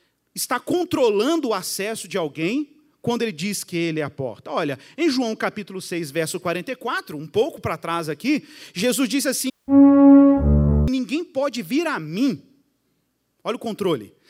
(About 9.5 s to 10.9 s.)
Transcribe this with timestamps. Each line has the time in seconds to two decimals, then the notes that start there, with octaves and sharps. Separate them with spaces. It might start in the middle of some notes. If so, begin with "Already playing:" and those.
9.69 C#4
10.41 D2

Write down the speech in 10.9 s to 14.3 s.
Ninguém pode vir a mim. Olha o controle.